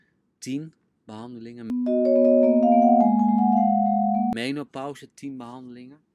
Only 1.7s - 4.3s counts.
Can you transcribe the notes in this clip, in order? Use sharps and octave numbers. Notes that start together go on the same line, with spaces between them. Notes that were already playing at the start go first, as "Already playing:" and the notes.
Already playing: B3
F#4 D#5
C#5
B3
D#5
A#3 D#5
F5
A#3
F#5
G#3 G#5
G#5
G#3
F#5
F5
G#3 F#5
G#3
A#3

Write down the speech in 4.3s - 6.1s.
Menopauze, 10 behandelingen.